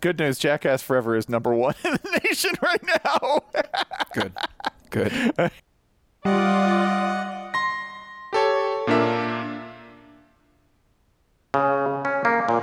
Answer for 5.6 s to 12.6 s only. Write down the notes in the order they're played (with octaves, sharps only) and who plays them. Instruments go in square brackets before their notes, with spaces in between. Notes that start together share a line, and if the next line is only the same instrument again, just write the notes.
[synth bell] G3 [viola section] F4 D5 [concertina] D#5 F#5
[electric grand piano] C6 A#6
G4 A4 C#5
A#2 A#3 D4 A#4 E5
[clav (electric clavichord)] C#3
C#4
A#3
A#2